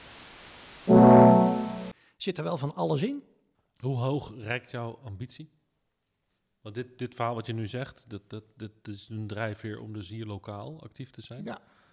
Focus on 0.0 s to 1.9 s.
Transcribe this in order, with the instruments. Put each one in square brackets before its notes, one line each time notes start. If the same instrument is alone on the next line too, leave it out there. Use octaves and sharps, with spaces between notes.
[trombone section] B2 F#3 A3